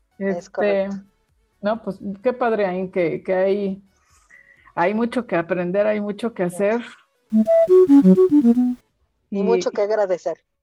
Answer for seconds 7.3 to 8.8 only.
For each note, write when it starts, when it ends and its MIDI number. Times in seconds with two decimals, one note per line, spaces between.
7.32 7.41 57
7.47 7.63 76
7.69 7.83 66
7.88 7.99 61
8.03 8.13 54
8.16 8.25 66
8.31 8.39 62
8.43 8.51 58
8.56 8.71 59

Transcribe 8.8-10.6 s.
Y, mucho que agradecer.